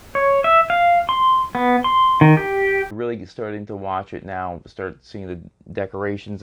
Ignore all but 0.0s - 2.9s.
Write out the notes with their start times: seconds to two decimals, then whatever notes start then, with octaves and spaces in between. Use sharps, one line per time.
0.15 C#5
0.44 E5
0.70 F5
1.09 C6
1.55 B3
1.84 C6
2.21 D#3
2.37 G4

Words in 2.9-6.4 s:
really starting to watch it now. Start seeing the decorations